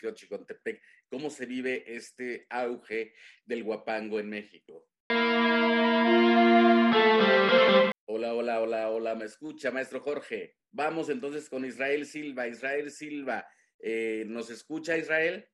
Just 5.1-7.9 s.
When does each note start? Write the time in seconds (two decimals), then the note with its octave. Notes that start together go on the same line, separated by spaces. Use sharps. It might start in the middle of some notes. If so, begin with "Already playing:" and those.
Already playing: A#3 E4
5.80 E4
6.08 F4
6.93 A3 A4
7.20 G3 C5
7.49 A#3 C5
7.58 A3
7.68 G3